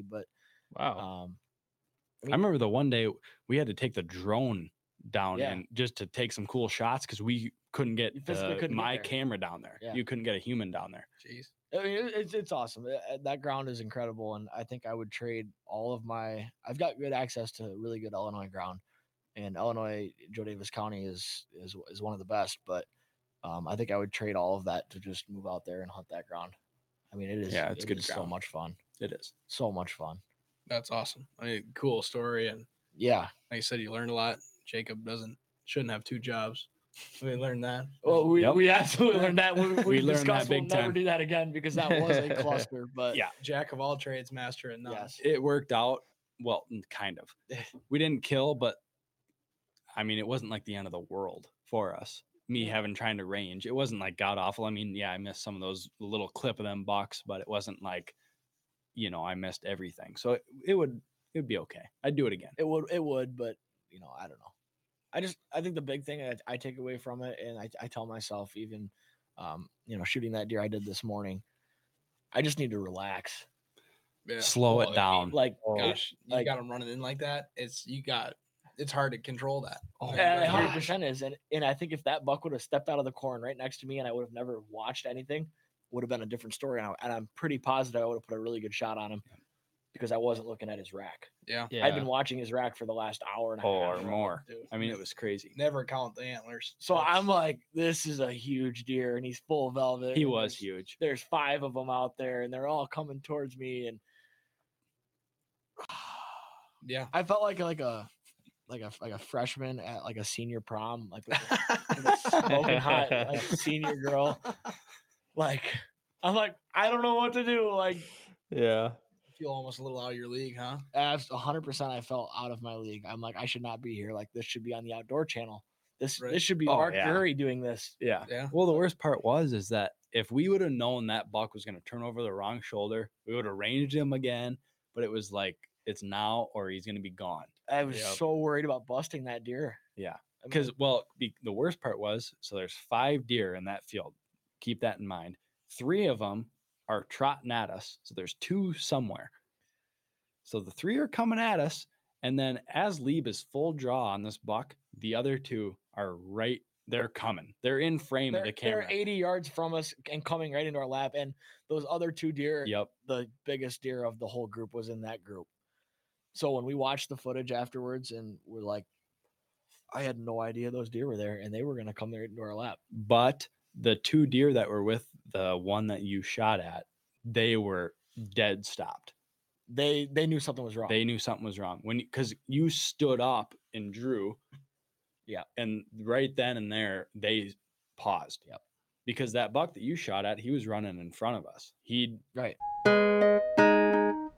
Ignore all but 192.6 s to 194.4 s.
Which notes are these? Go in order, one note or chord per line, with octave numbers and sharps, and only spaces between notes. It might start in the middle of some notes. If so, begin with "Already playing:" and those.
Already playing: G#5
G#3 B4
D#5
G#3 D#4
D#4